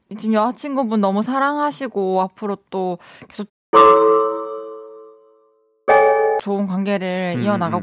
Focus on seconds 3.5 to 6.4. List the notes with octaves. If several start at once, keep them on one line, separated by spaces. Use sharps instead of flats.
E4 A4 C#5 C6 D6 E6
G#4 A4 C#5 D#5 G5 G#5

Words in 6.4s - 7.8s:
좋은 관계를 음, 이어나가고